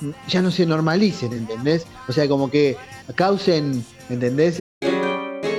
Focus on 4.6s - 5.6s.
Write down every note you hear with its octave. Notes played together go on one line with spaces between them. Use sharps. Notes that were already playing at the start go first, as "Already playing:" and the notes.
F#3 G3 C#4 G#4
G5
G#3 G#4 A4 C#6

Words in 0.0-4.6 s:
ya no se normalicen, ¿entendés? O sea, como que causen, ¿entendés?